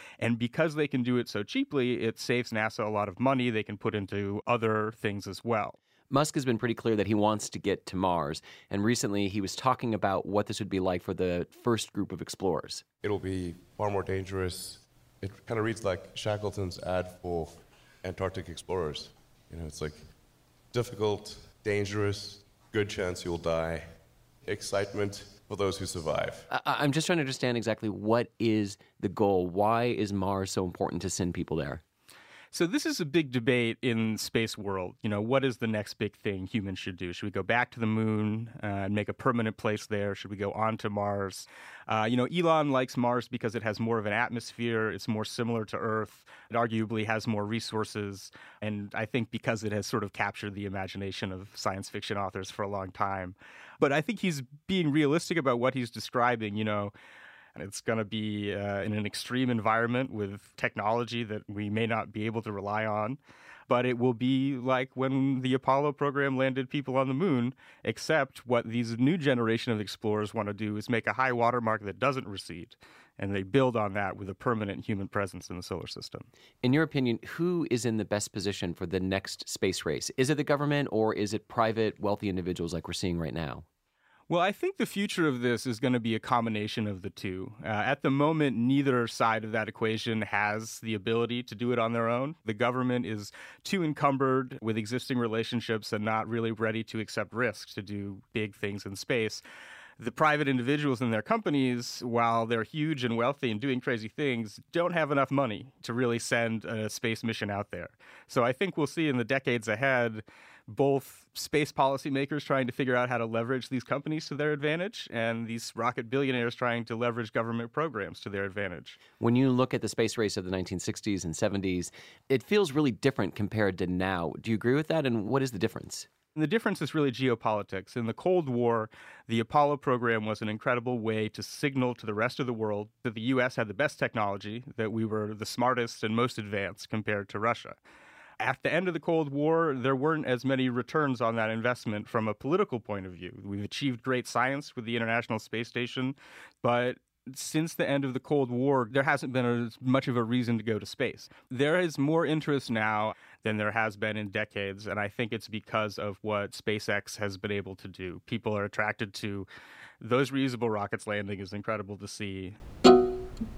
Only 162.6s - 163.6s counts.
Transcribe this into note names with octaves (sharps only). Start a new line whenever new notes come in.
B3 F4 F#4 D#5 E5 F#5